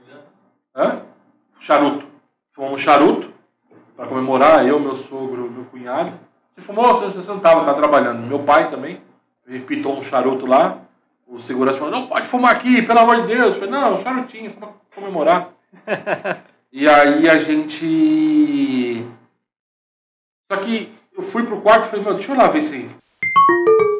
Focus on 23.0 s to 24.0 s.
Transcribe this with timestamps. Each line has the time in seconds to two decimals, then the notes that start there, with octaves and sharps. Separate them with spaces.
23.23 C7
23.36 C#6
23.49 F4
23.67 A4
23.79 G#4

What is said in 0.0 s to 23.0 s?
Hã? Charuto. Fumamos charuto para comemorar, eu, meu sogro, meu cunhado. Você fumou? Você, você não estava, estava trabalhando. Meu pai também. Ele pitou um charuto lá. O segurança falou, não pode fumar aqui, pelo amor de Deus. Eu falei, não, charutinho, só para comemorar. e aí a gente... Só que eu fui pro quarto e falei, meu, deixa eu lá ver se...